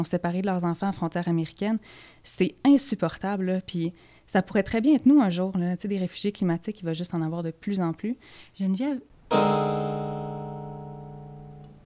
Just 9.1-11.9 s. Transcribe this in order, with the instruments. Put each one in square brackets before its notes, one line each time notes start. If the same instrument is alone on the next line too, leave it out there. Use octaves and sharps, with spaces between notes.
[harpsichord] D3 G#3 C4 D#4 A#4